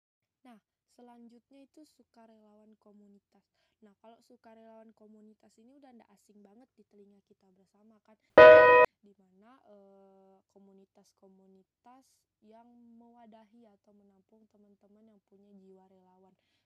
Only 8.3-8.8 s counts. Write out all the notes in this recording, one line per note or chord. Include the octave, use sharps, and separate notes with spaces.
B4 D#5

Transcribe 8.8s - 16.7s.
di mana eh, komunitas-komunitas yang mewadahi atau menampung teman-teman yang punya jiwa relawan.